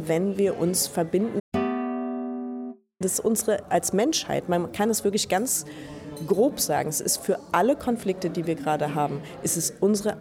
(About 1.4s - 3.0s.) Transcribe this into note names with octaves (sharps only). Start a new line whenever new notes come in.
A3 B3 G4 D5 E5